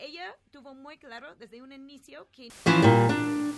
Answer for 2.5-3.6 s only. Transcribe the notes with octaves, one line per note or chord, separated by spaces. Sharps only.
E3 F3 C#4
A#2 G3
D4